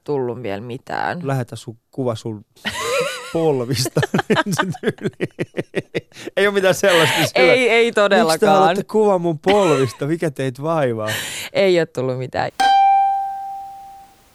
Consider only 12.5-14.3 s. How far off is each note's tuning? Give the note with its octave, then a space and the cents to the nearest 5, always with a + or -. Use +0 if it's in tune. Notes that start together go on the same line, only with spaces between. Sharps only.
G5 +5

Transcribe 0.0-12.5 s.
tullut vielä mitään. Lähetä sun kuva sun polvista. Ei ole mitään sellaista. Sillä, Ei, ei Miksi te todellakaan. kuvan mun polvista? Mikä teitä vaivaa? ei ole tullut mitään